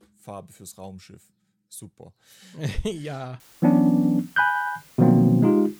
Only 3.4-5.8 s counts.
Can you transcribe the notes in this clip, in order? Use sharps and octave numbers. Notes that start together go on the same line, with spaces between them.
E3 F#3 B3 C#4 D4
G#5 B5 F#6 G6
B2 D#3 F3 F#3 A#3 C4
G#3 D#4 F4 G4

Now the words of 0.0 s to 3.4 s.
Farbe fürs Raumschiff. Super. ja.